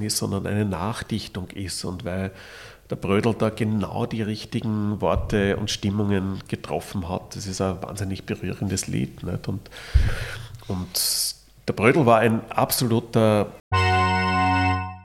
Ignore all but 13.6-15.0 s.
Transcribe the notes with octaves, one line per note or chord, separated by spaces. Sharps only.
F#2 F#5 A#5 C6 E7